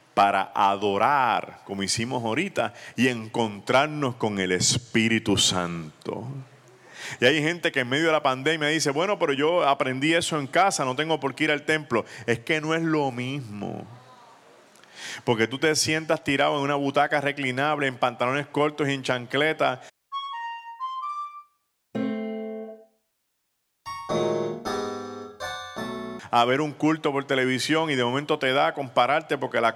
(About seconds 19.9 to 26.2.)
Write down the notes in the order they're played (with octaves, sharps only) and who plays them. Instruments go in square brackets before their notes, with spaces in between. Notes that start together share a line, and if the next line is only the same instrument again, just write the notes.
[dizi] C#6
A#5
C6
D6
[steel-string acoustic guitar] A3 C4
[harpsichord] A#5 C#6
A#2 D#3 F#3 G#3 A3
G#2 B3 G4 G#4 D#5 A5
C5 D5 F#5 A5
B1 A3 A5